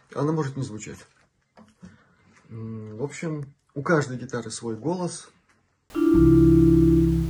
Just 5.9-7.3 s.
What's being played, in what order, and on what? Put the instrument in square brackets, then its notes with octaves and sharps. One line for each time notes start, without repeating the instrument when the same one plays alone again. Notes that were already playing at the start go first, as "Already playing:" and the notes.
[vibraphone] D4 E4 F4
[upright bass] C2 E3